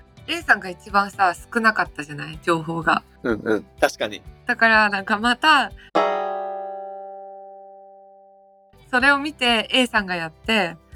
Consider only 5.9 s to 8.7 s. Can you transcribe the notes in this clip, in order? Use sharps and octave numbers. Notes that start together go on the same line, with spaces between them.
G3 F#4 G#4 E5 A#5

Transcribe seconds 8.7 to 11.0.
それを見て A さんがやって、